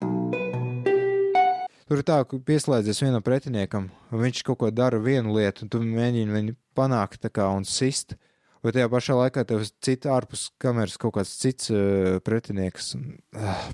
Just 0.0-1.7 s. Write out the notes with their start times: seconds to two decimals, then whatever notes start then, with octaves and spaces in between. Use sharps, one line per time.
0.02 B1
0.33 B4
0.53 B2
0.86 G4
1.35 F#5